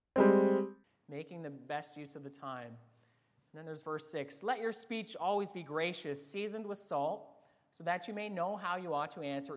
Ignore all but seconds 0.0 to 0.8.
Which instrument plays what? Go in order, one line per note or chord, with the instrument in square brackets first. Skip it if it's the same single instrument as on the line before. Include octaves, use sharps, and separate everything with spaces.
[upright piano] G3 G#3 C4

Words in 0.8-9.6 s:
making the best use of the time. And then there's verse 6 Let your speech always be gracious, seasoned with salt, so that you may know how you ought to answer